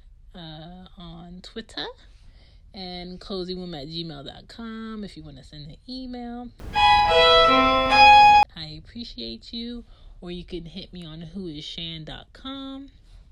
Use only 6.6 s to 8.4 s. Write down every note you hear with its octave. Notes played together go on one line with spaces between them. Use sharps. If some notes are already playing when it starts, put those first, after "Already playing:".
G#5 B5
B4 E5
C4
G#5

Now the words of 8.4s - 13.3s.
I appreciate you. Or you can hit me on whoisshan.com.